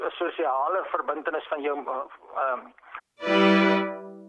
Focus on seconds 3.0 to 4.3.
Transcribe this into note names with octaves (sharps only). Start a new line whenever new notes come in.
G3 E4 B4 D5